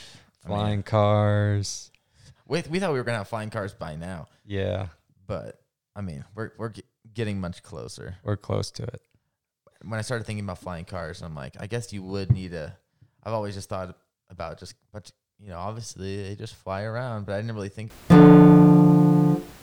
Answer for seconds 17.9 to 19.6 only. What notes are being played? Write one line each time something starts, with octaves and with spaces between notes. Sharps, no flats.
D3 F3